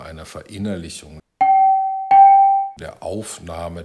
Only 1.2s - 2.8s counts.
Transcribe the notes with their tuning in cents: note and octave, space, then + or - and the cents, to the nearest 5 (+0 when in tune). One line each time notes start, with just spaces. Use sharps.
G5 -30
G5 +5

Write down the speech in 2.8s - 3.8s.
der Aufnahme